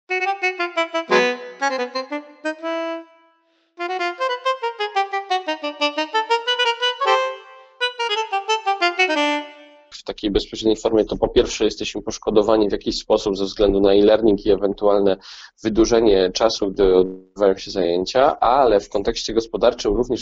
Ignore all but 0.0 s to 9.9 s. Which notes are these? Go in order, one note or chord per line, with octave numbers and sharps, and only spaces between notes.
F#4
F#4
G4
F#4
F4
E4
E4
F#3 G#3 B3
C#4
C4
B3
C4
D4
D#4
E4
F4
F#4
F4
C5
B4
C5
A#4
G#4
G4
G4
F#4
D#4
D4
D4
D#4
A4
A#4
B4
B4
A#4
B4
C#5
G4 A4 C5
B4
A#4
G#4
A4
G4
A4
G4
F4
F#4
D#4
D4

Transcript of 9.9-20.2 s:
w takiej bezpośredniej formie, to po pierwsze jesteśmy poszkodowani w jakiś sposób ze względu na e-learning i ewentualne wydłużenie czasu, gdy odbywają się zajęcia, ale w kontekście gospodarczym również